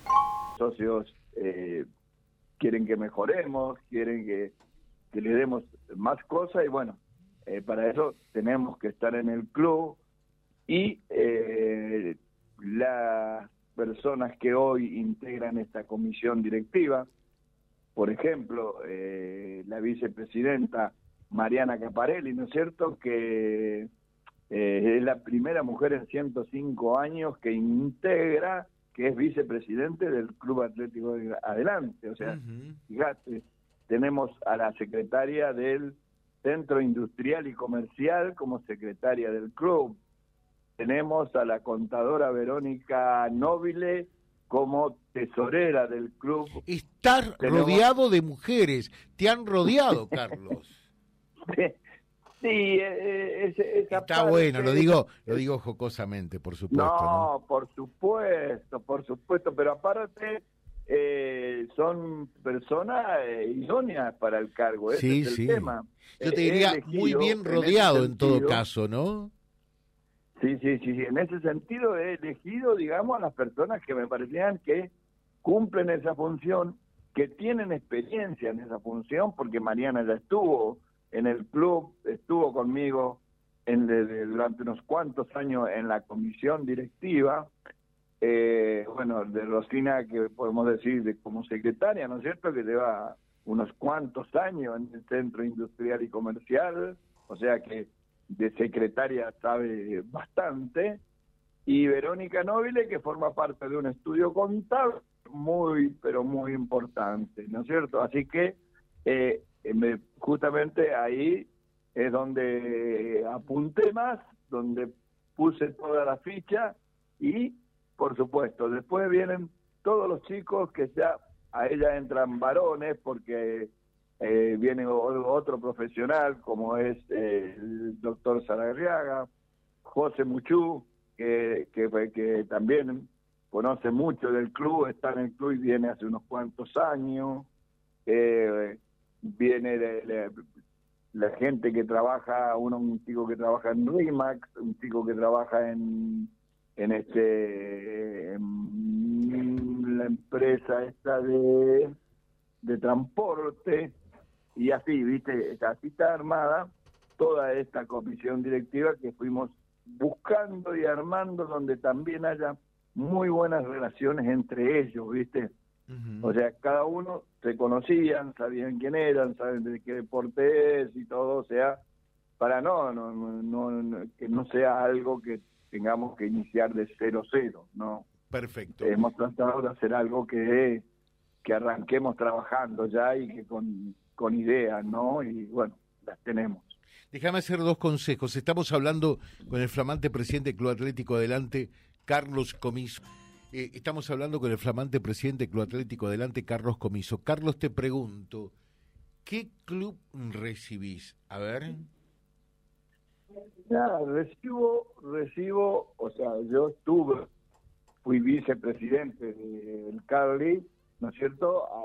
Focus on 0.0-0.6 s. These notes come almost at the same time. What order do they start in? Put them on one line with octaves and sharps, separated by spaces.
G5 C6 G#5 C#6